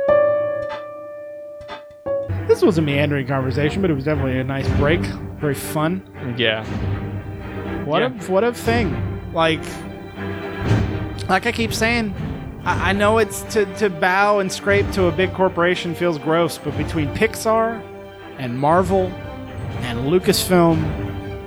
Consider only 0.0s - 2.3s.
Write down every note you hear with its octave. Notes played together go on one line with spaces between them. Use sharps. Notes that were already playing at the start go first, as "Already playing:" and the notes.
Already playing: C#5
D5
C#5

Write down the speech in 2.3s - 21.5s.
this was a meandering conversation, but it was definitely a nice break. Very fun. Yeah. What Yeah. a what a thing! Like, like I keep saying, I, I know it's to to bow and scrape to a big corporation feels gross, but between Pixar and Marvel and Lucasfilm